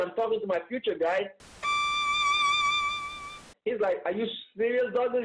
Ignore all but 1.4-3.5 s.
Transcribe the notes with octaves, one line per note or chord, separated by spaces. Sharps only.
D6